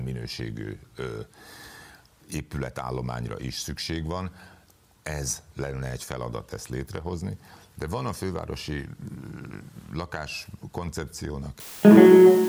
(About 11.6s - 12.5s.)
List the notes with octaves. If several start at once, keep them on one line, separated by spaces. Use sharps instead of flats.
G#3
A2
F#3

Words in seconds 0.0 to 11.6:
minőségű ö, épületállományra is szükség van. Ez lenne egy feladat ezt létrehozni. De van a fővárosi lakáskoncepciónak